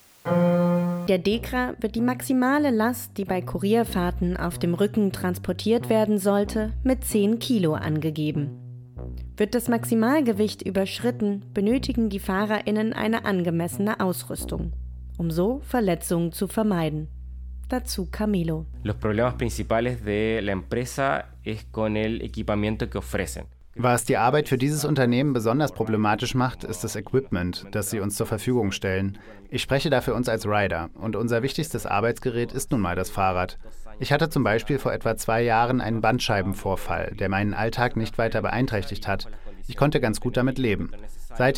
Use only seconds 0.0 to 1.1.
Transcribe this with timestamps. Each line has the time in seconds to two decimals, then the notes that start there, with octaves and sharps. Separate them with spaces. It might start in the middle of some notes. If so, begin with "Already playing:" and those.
0.25 F3